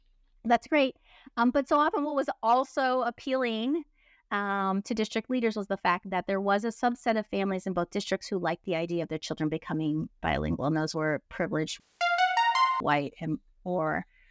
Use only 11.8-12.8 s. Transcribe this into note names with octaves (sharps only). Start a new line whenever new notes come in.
F5
F#5
A#5
C6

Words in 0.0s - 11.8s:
That's great. Um, but so often, what was also appealing um, to district leaders was the fact that there was a subset of families in both districts who liked the idea of their children becoming bilingual, and those were privileged